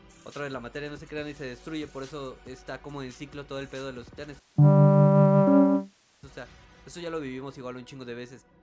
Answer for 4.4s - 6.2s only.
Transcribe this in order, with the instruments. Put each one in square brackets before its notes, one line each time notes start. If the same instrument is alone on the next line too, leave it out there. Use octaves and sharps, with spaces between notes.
[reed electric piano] D3 [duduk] G3
[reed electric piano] C#4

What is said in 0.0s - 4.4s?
otra vez la materia no se crea ni se destruye, por eso está como en ciclo todo el pedo de los titanes.